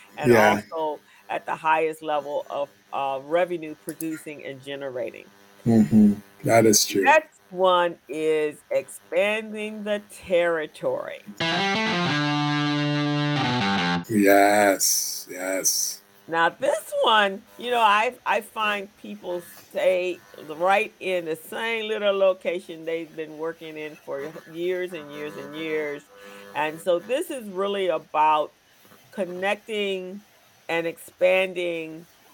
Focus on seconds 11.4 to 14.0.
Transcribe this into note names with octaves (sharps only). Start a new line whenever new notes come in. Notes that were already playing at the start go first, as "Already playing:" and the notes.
E3
F3
G3
A3
E3
F3
C3
D3
C3
B2
G2
F2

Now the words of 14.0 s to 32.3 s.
Yes, yes. Now this one, you know, I I find people stay right in the same little location they've been working in for years and years and years. And so this is really about connecting and expanding